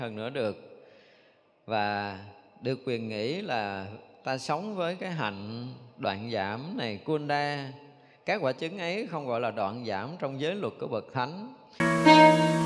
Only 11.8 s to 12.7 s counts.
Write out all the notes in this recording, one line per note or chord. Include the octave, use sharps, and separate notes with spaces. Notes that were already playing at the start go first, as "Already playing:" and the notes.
Already playing: E3 A#3 E4 A#4 C#5
D#4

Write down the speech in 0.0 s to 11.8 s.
hơn nữa được. Và được quyền nghĩ là ta sống với cái hạnh đoạn giảm này, kunda, các quả chứng ấy không gọi là đoạn giảm trong giới luật của bậc thánh,